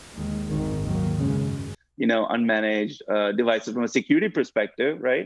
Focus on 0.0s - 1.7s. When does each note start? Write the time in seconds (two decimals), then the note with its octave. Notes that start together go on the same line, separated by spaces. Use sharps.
0.16 D#2 D#3 G#3
0.49 G#1 F#2 D#3
0.83 D#2 D#3 F#3 A#3
1.17 F#2 C#3 G#3 C#4